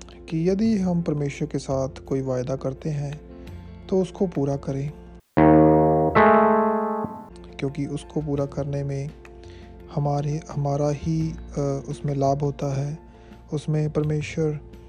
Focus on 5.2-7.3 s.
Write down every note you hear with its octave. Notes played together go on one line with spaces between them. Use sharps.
D#2
G#3 A3 E5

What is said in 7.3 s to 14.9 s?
क्योंकि उसको पूरा करने में हमारे, हमारा ही उसमें लाभ होता है। उसमें परमेश्वर